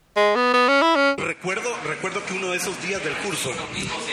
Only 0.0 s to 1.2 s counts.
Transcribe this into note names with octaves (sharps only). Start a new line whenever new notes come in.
G#3
B3
B3
C#4
E4
C#4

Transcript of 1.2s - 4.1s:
Recuerdo, recuerdo que uno de esos días del curso